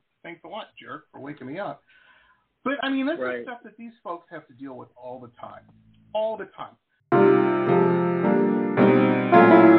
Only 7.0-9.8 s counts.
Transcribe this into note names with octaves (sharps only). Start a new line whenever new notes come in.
C3 D#3 G3 F4
C3 F3 G#3
D3 G3 A#3 D4
B2 G3 C4 D#4
A#2 F#3 A3 C#4 F4
E4